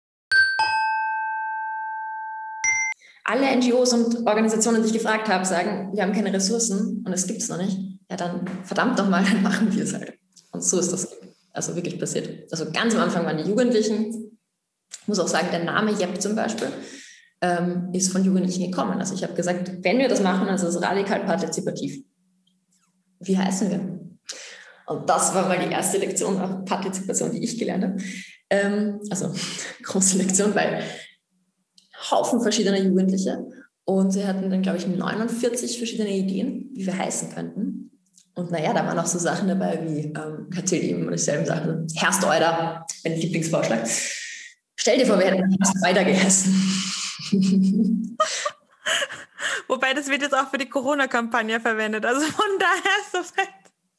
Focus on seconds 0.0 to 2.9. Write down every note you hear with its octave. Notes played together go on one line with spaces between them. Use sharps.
G6
A5
C7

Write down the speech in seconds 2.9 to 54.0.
Alle NGOs und Organisationen, die ich gefragt habe, sagen, wir haben keine Ressourcen und es gibt es noch nicht. Ja, dann verdammt doch mal, dann machen wir es halt. Und so ist das also wirklich passiert. Also ganz am Anfang waren die Jugendlichen. Ich muss auch sagen, der Name Jep zum Beispiel ähm, ist von Jugendlichen gekommen. Also ich habe gesagt, wenn wir das machen, dann ist es radikal partizipativ. Wie heißen wir? Und das war mal die erste Lektion auf Partizipation, die ich gelernt habe. Ähm, also große Lektion, weil Haufen verschiedener Jugendliche. Und sie hatten dann, glaube ich, 49 verschiedene Ideen, wie wir heißen könnten. Und naja, da waren auch so Sachen dabei wie, ähm, erzählt eben dieselben Sachen. Herst Euder, mein Lieblingsvorschlag. Stell dir vor, wir hätten Herst Euder gegessen. Wobei, das wird jetzt auch für die Corona-Kampagne verwendet. Also von daher ist das halt,